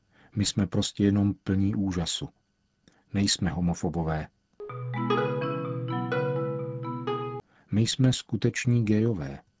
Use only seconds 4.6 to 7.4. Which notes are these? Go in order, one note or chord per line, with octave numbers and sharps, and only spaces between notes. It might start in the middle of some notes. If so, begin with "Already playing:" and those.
Already playing: G#4
B2
G#3 B3 E4
G#4
C#3 B4
E3 C#4 E4
B2
F#3 B3 E4
C#3 B4
G#3 E4
B2
B3 E4
B2 G#4